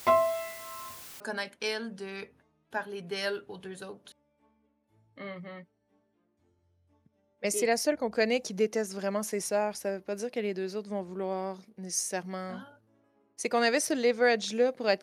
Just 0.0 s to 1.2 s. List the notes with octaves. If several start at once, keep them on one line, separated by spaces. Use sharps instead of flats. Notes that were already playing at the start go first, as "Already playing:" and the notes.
E5 C6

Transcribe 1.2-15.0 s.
connaître elle, de parler d'elle aux deux autres. Mhm. Mais Et- c'est la seule qu'on connaît qui déteste vraiment ses sœurs. Ça veut pas dire que les deux autres vont vouloir nécessairement. Ah. C'est qu'on avait ce leverage-là pour être